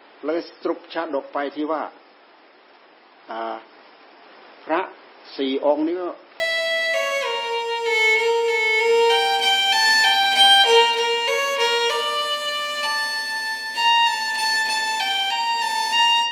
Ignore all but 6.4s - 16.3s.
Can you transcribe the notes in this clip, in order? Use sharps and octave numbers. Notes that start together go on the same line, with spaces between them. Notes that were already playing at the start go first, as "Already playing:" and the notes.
Already playing: E5
C#5
A#4
A4
A#4
A4
A#4
G5
G5
A5
G5
G5
A#4
A#4
C#5
A#4
D5
A5
A#5
A5
A5
A5
G5
A#5
A5
A#5